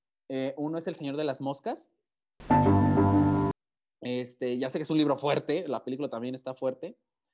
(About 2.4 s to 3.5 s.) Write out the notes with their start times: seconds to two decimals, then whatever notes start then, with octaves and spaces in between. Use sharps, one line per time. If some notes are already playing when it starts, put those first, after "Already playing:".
2.50 G1 A5
2.66 G2
2.81 G1
2.97 G2
3.13 D3